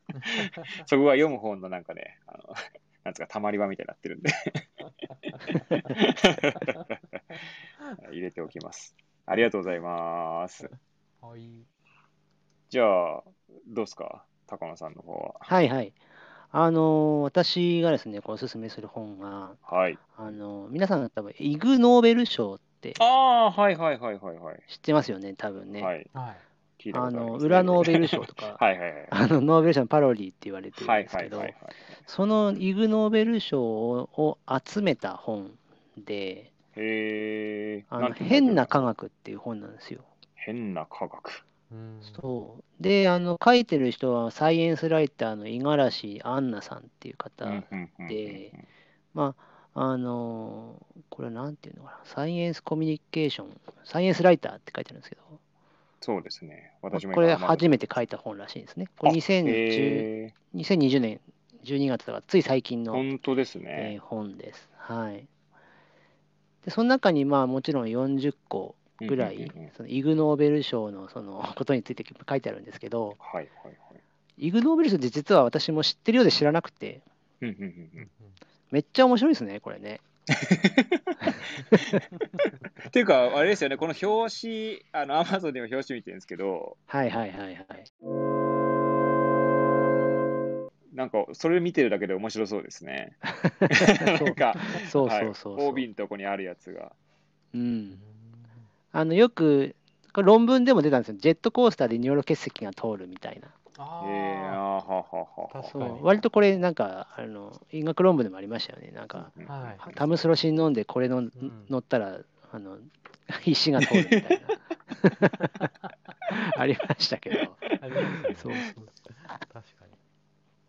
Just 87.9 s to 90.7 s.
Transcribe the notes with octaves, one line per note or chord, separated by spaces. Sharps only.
C#3 A#3 E4 C5